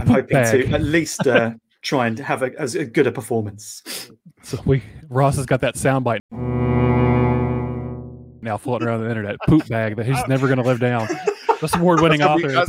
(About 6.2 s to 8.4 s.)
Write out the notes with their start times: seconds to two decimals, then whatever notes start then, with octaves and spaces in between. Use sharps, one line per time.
6.36 D#2 B2